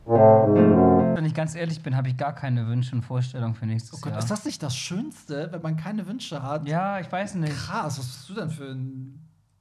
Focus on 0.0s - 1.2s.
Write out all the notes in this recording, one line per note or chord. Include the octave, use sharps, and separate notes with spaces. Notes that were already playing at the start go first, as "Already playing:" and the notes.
A#2
A2 C3
G#2
F3 A3 C4 F4
F#2
C3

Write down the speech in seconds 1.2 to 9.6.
Wenn ich ganz ehrlich bin, habe ich gar keine Wünsche und Vorstellungen für nächstes Oh Gott, Jahr. ist das nicht das Schönste, wenn man keine Wünsche hat? ja, ich weiß nicht. Krass, was bist du denn für ein